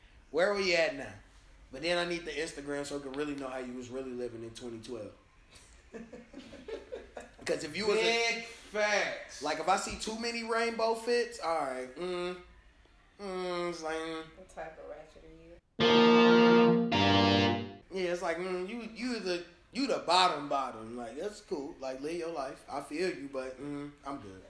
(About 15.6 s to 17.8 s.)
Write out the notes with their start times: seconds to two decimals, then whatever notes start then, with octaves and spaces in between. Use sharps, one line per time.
15.81 F3 A#3
16.92 G2 A#3 F4